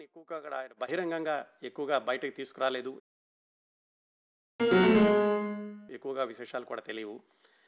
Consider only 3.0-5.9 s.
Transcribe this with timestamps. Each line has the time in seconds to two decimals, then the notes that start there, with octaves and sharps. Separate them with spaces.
4.60 A#3
4.71 F#3
4.83 A3
4.95 G#3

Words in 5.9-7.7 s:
ఎక్కువగా విశేషాలు కూడా తెలియవు.